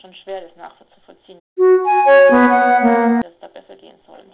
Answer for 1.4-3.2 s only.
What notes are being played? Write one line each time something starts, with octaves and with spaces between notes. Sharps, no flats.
F#4
G#5
C#5
B3
F#5
A#3